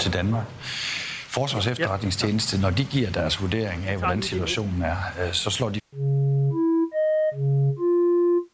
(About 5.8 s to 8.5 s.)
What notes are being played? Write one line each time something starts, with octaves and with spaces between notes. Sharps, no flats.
C#3
E4
D#5
C#3
F4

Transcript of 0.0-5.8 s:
til Danmark. Forsvars efterretningstjeneste, når de giver deres vurdering af, hvordan situationen er, øh, så slår de